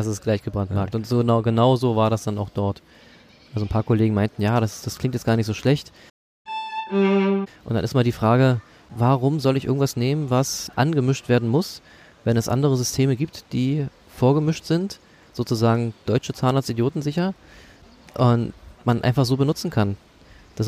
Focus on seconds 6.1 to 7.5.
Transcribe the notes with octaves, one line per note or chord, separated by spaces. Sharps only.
A5
G3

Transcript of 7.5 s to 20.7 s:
Und dann ist mal die Frage, warum soll ich irgendwas nehmen, was angemischt werden muss, wenn es andere Systeme gibt, die vorgemischt sind, sozusagen deutsche Zahnarzt idiotensicher und man einfach so benutzen kann. Das